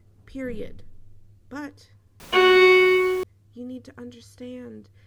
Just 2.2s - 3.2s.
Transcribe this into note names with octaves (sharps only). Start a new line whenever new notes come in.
F#4